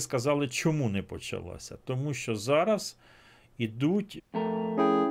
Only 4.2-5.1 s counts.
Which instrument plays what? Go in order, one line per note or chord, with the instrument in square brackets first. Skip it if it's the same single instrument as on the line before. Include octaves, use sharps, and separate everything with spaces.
[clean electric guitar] F2 A3 A#4
[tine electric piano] C#4 E4 G5 [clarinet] G#4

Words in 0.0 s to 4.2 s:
сказали, чому не почалася. Тому що зараз ідуть